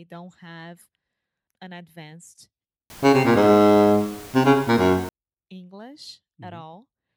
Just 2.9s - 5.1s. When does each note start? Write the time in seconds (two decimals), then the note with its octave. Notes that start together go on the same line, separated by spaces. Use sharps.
3.03 C#3
3.14 C3
3.25 A#2
3.36 G#2
4.35 C3
4.45 C#3
4.68 A#2
4.79 F#2